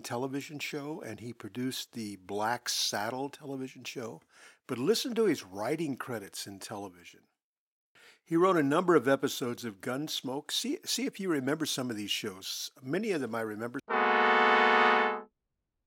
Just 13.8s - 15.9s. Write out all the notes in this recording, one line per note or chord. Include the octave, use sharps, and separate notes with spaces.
G#3 A#3 B3 F#4 A4